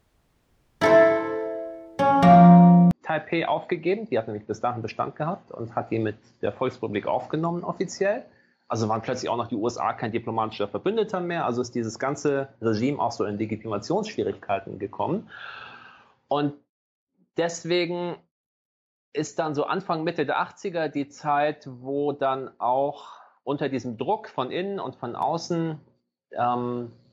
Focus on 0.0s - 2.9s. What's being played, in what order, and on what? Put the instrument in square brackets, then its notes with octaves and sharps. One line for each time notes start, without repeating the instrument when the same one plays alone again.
[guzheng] E4 A4 C5
C#4
[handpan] F3 [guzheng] A#3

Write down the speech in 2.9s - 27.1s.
Taipei aufgegeben. Die hat nämlich bis dahin Bestand gehabt und hat die mit der Volksrepublik aufgenommen offiziell. Also waren plötzlich auch noch die USA kein diplomatischer Verbündeter mehr. Also ist dieses ganze Regime auch so in Legitimationsschwierigkeiten gekommen. Und deswegen ist dann so Anfang, Mitte der 80er die Zeit, wo dann auch unter diesem Druck von innen und von außen ähm,